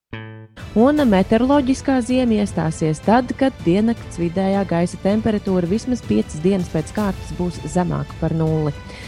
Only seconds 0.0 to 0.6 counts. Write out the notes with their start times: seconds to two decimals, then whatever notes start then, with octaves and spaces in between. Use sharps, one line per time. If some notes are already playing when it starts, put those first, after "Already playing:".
0.13 A2